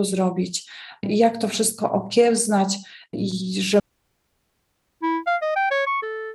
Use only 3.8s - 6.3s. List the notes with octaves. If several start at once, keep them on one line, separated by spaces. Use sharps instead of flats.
E4
F5
D#5
G5
C#5
C#6
A4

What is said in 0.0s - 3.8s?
zrobić, jak to wszystko okiełznać, i że